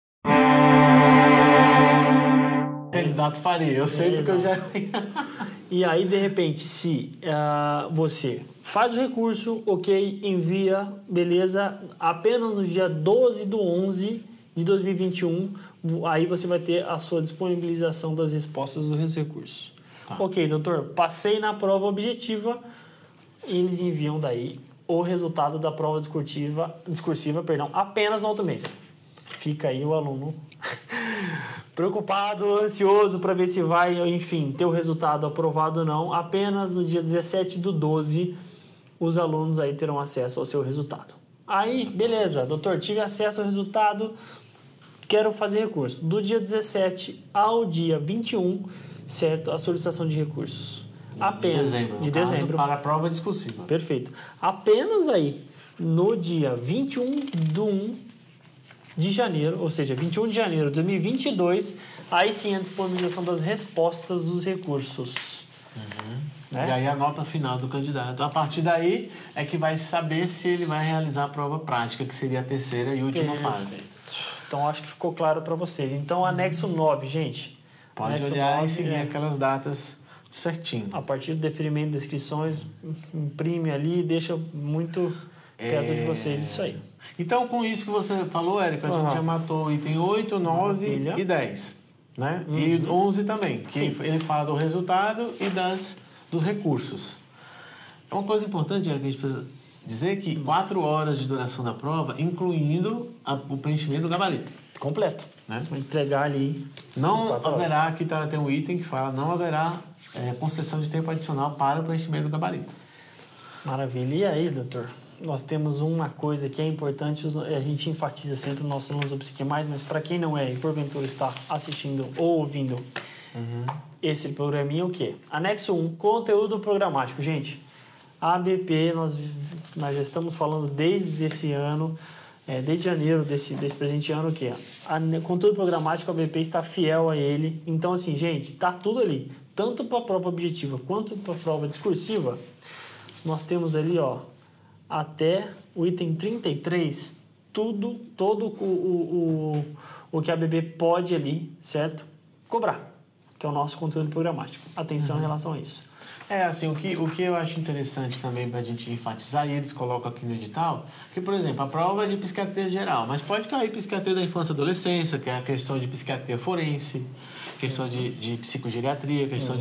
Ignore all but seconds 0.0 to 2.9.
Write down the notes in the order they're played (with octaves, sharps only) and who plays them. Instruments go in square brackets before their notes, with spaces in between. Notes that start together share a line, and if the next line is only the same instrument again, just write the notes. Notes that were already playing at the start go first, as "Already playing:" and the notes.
[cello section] D3 C4